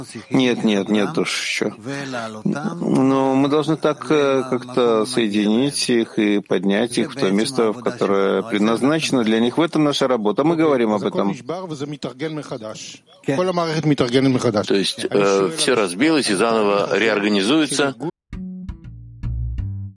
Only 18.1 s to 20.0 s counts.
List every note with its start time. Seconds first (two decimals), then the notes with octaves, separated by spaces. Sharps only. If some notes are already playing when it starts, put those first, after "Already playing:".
18.33 F#3
18.69 E3
18.84 A#1
19.23 B1 A#2
19.58 G2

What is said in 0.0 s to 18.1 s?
Нет, нет, нет душ еще. Но мы должны так э, как-то соединить их и поднять их в то место, в которое предназначено для них. В этом наша работа. Мы говорим об этом. То есть э, все разбилось и заново реорганизуется.